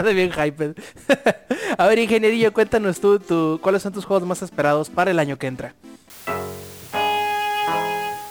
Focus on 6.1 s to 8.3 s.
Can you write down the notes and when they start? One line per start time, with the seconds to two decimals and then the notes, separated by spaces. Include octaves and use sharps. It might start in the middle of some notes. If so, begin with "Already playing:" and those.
6.27 F#2 C#3 E5
6.94 G2 G#3 G#4
7.68 G#2 E3